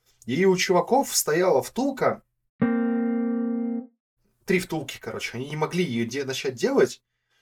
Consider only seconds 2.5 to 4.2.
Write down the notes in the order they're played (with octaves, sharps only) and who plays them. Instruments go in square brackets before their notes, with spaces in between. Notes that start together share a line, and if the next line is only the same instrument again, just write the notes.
[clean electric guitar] A#3 C4